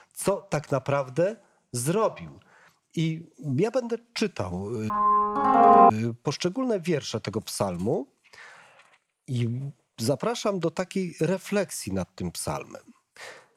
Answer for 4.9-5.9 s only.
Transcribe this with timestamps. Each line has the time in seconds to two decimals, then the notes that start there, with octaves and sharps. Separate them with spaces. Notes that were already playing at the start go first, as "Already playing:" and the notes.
Already playing: G#3
5.35 C#4
5.44 C4
5.54 A#3
5.63 G#3
5.73 G3